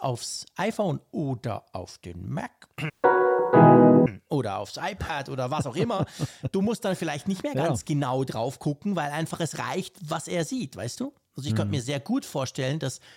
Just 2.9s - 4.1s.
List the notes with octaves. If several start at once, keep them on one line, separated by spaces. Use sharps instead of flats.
F#4 A#4 B4 C#5
B2 D#3 E3 G#3 G#4 B4